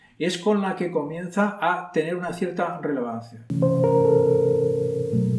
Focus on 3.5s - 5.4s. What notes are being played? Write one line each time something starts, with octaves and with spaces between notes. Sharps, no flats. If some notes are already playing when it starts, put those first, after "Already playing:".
Already playing: C3 E3 A3 C#4
C5
A#4
A4
B2 F#3 A3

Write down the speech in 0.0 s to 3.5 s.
es con la que comienza a tener una cierta relevancia.